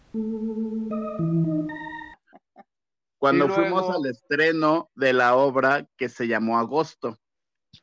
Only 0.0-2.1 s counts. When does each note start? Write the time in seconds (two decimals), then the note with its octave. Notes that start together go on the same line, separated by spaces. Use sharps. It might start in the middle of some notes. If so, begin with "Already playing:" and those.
0.14 A3
0.91 D#5
1.19 E3
1.44 D#4
1.69 A#5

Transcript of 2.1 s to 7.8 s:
Cuando fuimos al estreno de la obra que se llamó Agosto.